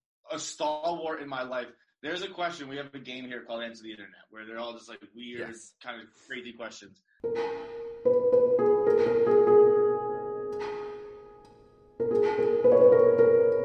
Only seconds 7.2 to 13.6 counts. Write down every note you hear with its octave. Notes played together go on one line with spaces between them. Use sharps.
A#4
B4
B4
G#4
A#4
A#4
G#4
G#4
A#4
G#4
A#4
B4
C#5
B4
A#4
A#4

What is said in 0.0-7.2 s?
a stalwart in my life. There's a question. We have a game here called Answer the Internet where they're all just like weird, yes. kind of crazy questions.